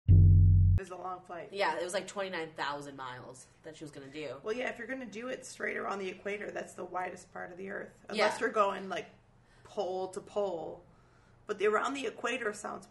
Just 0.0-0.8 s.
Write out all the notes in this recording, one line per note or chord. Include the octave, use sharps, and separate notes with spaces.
F#1 F#2 D#3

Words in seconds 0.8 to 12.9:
is a long flight. Yeah, it was like 29,000 miles that she was going to do. Well, yeah, if you're going to do it straight around the equator, that's the widest part of the Earth. Unless Yeah. you're going like pole to pole. But the around the equator sounds